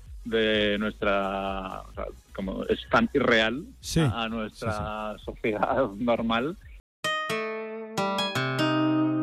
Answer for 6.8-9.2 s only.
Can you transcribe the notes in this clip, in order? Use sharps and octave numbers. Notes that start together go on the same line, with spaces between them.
D#5
A3
G3
G#5
C3
D#4